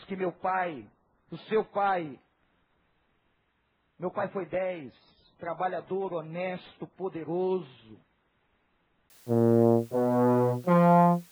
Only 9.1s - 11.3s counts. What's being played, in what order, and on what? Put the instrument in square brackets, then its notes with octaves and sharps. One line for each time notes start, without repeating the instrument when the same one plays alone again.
[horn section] A#2
B2
F3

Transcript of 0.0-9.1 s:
que meu pai, o seu pai, meu pai foi dez, trabalhador, honesto, poderoso,